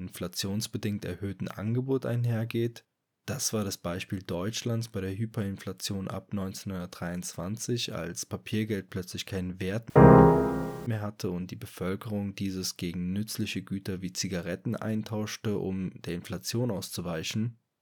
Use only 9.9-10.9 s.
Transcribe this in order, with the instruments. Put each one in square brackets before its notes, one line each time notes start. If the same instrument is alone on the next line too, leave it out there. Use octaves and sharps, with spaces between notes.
[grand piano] C#2 C3 E3 G3 C4 G#4 A#4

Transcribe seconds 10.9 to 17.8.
mehr hatte und die Bevölkerung dieses gegen nützliche Güter wie Zigaretten eintauschte, um der Inflation auszuweichen.